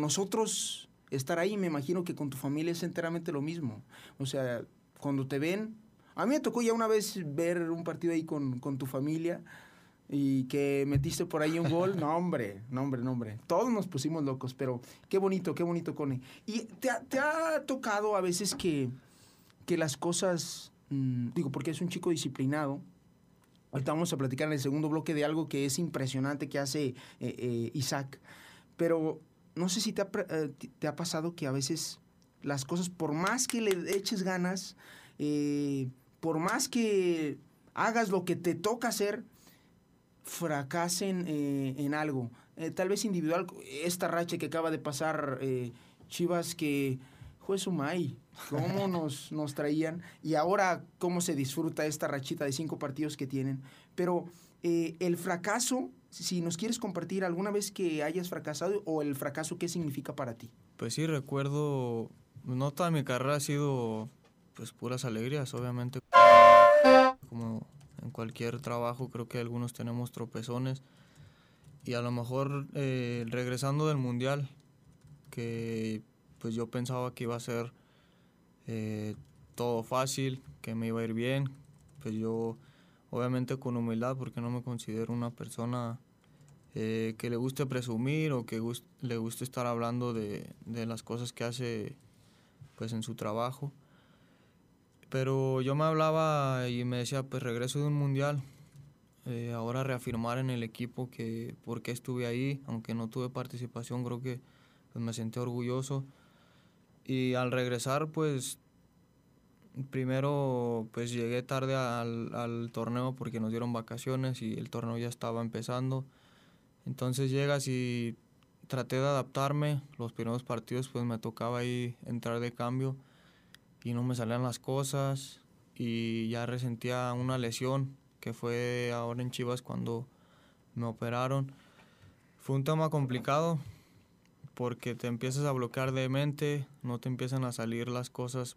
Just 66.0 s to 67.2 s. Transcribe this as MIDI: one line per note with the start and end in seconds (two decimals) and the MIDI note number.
66.14 66.71 73
66.14 67.00 74
66.14 66.71 77
66.14 66.71 84
66.84 67.07 60